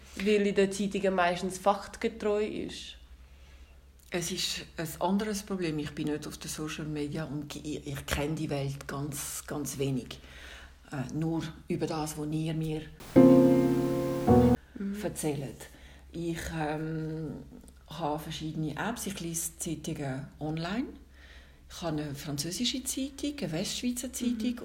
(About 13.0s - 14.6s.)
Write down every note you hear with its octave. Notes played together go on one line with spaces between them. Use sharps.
C#3 F3 A#3 C4
E2 B2 F#3 A#3 F#4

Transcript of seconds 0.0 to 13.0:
weil in den Zeitungen meistens faktgetreu ist. Es ist ein anderes Problem. Ich bin nicht auf den Social Media und ich, ich kenne die Welt ganz, ganz wenig. Äh, nur über das, was ihr mir